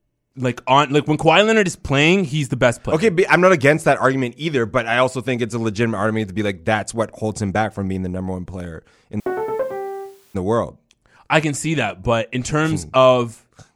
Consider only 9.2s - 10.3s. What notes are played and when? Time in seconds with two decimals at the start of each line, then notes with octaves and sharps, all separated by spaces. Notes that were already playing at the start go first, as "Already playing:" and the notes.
9.26 F#4
9.37 A4
9.48 A4
9.59 C5
9.70 G4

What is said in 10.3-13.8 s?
the world. I can see that, but in terms Hmm. of